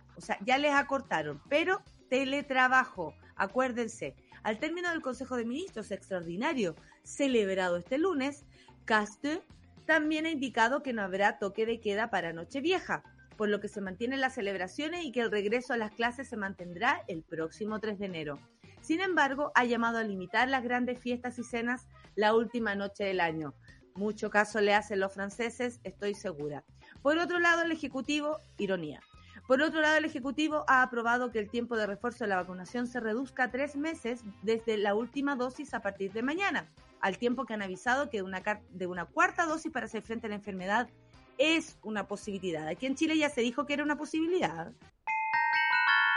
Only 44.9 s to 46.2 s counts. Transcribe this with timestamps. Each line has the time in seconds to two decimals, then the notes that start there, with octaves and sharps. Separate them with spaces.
45.07 A5 C7 D#7
45.33 A#5 G6 A#6 C7
45.53 G6 A#6 C#7 E7 F#7
45.70 B5 F#6 E7
45.87 C#6 F6 F#6 G#6 A6 G7